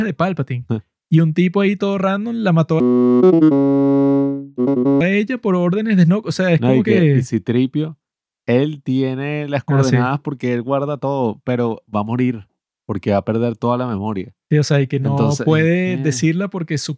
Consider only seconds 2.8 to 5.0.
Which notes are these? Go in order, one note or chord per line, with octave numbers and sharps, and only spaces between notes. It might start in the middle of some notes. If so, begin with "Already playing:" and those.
Already playing: B2
F#3
E3
D#3
C#3
B2
C#3
B2
C#3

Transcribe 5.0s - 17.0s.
a ella por órdenes de Snoke. O sea, es no, como y que, que... y Citripio, él tiene las Ah, sí. coordenadas porque él guarda todo, pero va a morir porque va a perder toda la memoria. Sí, o sea, y que no Entonces, puede eh. decirla porque su